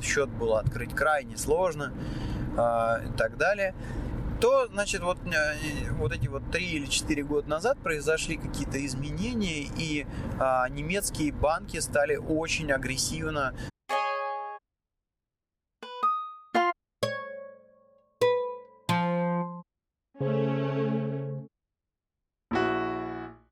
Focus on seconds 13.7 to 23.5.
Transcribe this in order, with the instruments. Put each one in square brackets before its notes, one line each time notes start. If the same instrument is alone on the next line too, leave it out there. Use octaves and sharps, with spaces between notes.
[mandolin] G#4 C#5 D#5 G#5
[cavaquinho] B4
D#6
F4 F5 C6
[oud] C#5
B4
F3
[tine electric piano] C#3 C5 [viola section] A3 C#4
[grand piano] A#1 E4 F#4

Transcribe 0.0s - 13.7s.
счет было открыть крайне сложно а, и так далее. То, значит, вот, э, вот эти вот три или четыре года назад произошли какие-то изменения, и а, немецкие банки стали очень агрессивно